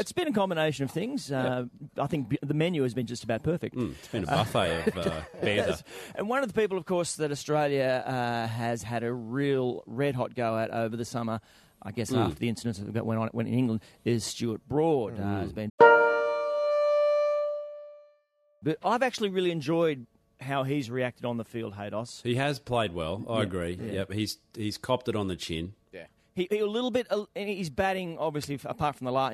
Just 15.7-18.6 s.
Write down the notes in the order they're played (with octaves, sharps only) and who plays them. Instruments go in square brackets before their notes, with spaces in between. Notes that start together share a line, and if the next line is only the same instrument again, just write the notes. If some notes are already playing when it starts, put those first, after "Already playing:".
[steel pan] A#4 [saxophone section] D5